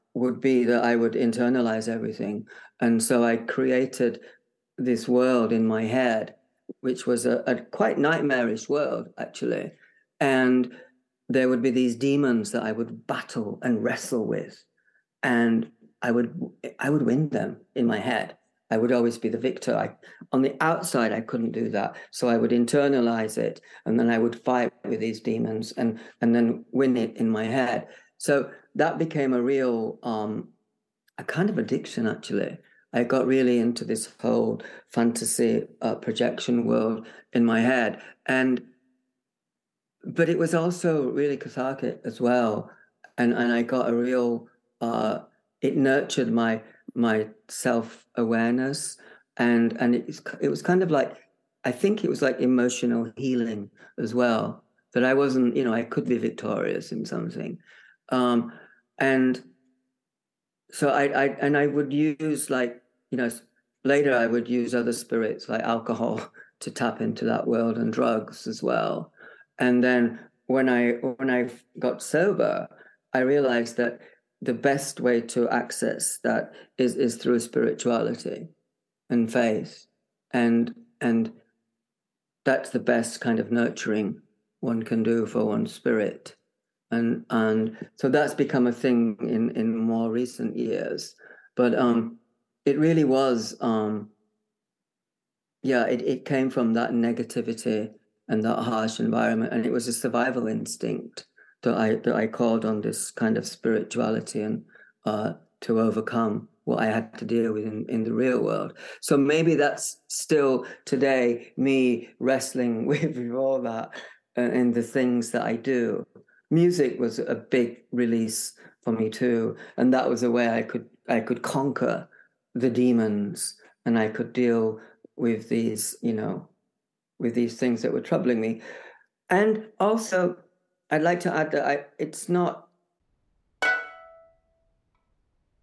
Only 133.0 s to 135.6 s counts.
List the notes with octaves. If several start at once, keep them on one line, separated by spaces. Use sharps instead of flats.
E5 F#5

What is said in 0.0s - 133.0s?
would be that I would internalize everything, and so I created this world in my head, which was a, a quite nightmarish world actually, and there would be these demons that I would battle and wrestle with, and I would I would win them in my head I would always be the victor. I, on the outside, I couldn't do that. So I would internalize it and then I would fight with these demons and, and then win it in my head. So that became a real, um, a kind of addiction, actually. I got really into this whole fantasy uh, projection world in my head. And, but it was also really cathartic as well. And, and I got a real, uh, it nurtured my my self awareness, and and it, it was kind of like I think it was like emotional healing as well. That I wasn't, you know, I could be victorious in something, um, and so I, I and I would use like you know later I would use other spirits like alcohol to tap into that world and drugs as well, and then when I when I got sober, I realized that the best way to access that is is through spirituality and faith. And and that's the best kind of nurturing one can do for one's spirit. And and so that's become a thing in in more recent years. But um it really was um yeah it, it came from that negativity and that harsh environment and it was a survival instinct that I that I called on this kind of spirituality and uh, to overcome what I had to deal with in, in the real world. So maybe that's still today me wrestling with, with all that and the things that I do. Music was a big release for me too, and that was a way I could I could conquer the demons and I could deal with these, you know, with these things that were troubling me. And also I'd like to add that I, it's not